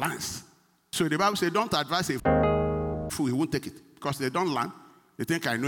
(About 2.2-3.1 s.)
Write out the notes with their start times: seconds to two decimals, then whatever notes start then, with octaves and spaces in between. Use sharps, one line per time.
2.25 D#2 D#3 G#3 C4
2.43 G#4